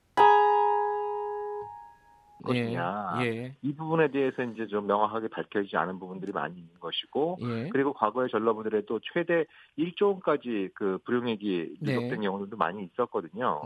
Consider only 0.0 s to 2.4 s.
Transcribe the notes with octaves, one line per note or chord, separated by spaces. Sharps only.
G#4 G#5 A#5 B5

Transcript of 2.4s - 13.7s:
것이냐 예. 예. 이 부분에 대해서 이제 좀 명확하게 밝혀지지 않은 부분들이 많이 있는 것이고 예. 그리고 과거에 전라보더라도 최대 1조 원까지 그 불용액이 네. 누적된 경우들도 많이 있었거든요.